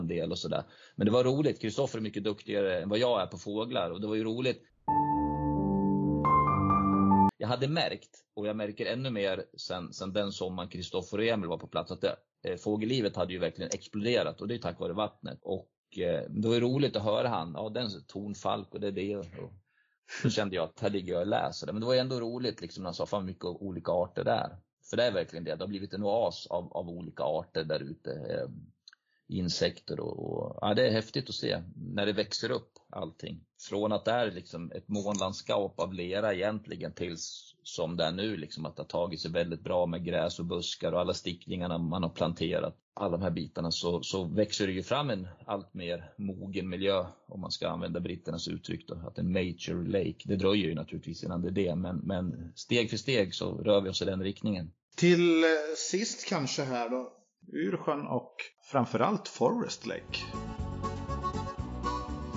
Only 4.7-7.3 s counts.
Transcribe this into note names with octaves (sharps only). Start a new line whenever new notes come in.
D3 A5
D2
D2
G3
D3
D2
D3 C6
G2 D6
G2 D6
G3 D6
A5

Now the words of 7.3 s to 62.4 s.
Jag hade märkt och jag märker ännu mer sen, sen den sommaren Kristoffer och Emil var på plats att det, eh, fågellivet hade ju verkligen exploderat och det är tack vare vattnet. Och Eh, det var roligt att höra han, ja den tonfalk och det är det. Och, då kände jag att här ligger jag och läser det. Men det var ändå roligt liksom när han sa fan mycket olika arter där. För det är verkligen det, det har blivit en oas av, av olika arter där ute. Eh, insekter och, och, ja, det är häftigt att se när det växer upp allting. Från att det är liksom ett månlandskap av lera egentligen tills som det är nu, liksom att det har tagit sig väldigt bra med gräs och buskar och alla stickningarna man har planterat. Alla de här bitarna så, så växer det ju fram en allt mer mogen miljö om man ska använda britternas uttryck då, att en mature lake. Det dröjer ju naturligtvis innan det är det, men, men steg för steg så rör vi oss i den riktningen. Till eh, sist kanske här då, Ursjön och framförallt Forest Lake.